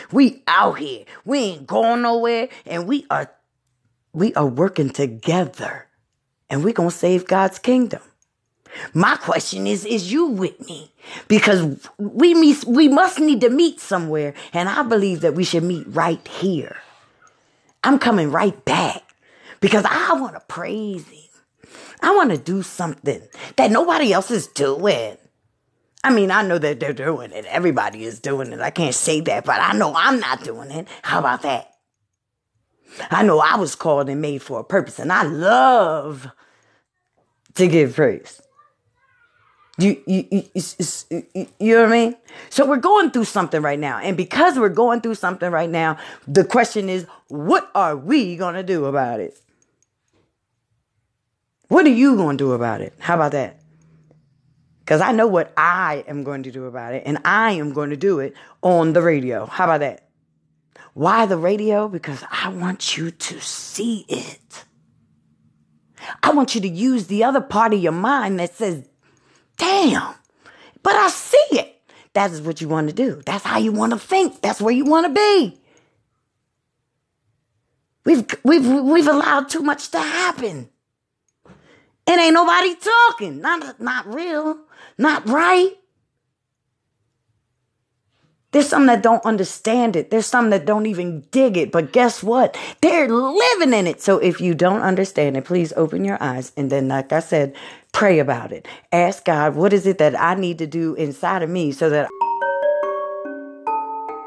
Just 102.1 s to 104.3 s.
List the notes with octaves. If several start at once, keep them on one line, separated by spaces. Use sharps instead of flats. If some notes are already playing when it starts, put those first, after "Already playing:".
Already playing: G4
A#5
C#5
D5
G4 C#6
C#4
A4 A5
A4 G5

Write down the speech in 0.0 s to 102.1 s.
We out here. We ain't going nowhere and we are we are working together. And we're going to save God's kingdom. My question is, is you with me? Because we meet, we must need to meet somewhere. And I believe that we should meet right here. I'm coming right back because I want to praise him. I want to do something that nobody else is doing. I mean, I know that they're doing it. Everybody is doing it. I can't say that, but I know I'm not doing it. How about that? I know I was called and made for a purpose, and I love to give praise. You, you, you, you, you know what I mean? So we're going through something right now. And because we're going through something right now, the question is, what are we going to do about it? What are you going to do about it? How about that? Because I know what I am going to do about it, and I am going to do it on the radio. How about that? Why the radio? Because I want you to see it. I want you to use the other part of your mind that says, damn, but I see it. That is what you want to do. That's how you want to think. That's where you want to be. We've, we've, we've allowed too much to happen. And ain't nobody talking. Not, not real. Not right. There's some that don't understand it. There's some that don't even dig it. But guess what? They're living in it. So if you don't understand it, please open your eyes. And then, like I said, pray about it. Ask God, what is it that I need to do inside of me so that